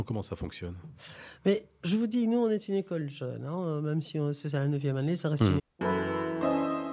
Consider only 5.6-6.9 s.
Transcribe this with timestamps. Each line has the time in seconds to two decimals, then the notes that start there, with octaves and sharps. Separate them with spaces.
5.81 F#2 E3 E4 A4 B4
6.41 C#4 D4 C5 D#5 E5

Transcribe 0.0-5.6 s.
Comment ça fonctionne? Mais je vous dis, nous, on est une école jeune, hein, même si c'est à la neuvième année, ça reste une Mhm.